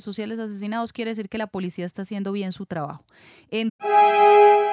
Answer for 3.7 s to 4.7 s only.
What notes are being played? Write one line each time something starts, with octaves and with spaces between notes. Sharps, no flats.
G#4 E5 G5 G#5